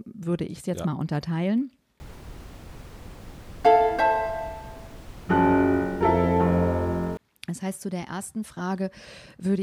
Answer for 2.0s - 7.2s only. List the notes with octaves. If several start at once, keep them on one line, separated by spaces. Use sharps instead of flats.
E4 A4 F5
C5 E5 A5
F#1 F#2 F3 F#6
F2 E4 A4 A#4
F1